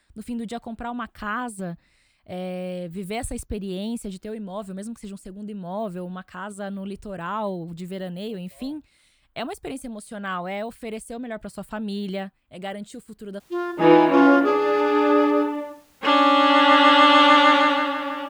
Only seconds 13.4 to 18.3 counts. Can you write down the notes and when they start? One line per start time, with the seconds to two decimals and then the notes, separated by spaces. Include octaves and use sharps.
13.51 F4
13.79 E3 D#4 F4 G#5
14.11 C#4 F4
14.44 D4 G#4
16.03 C#4 D4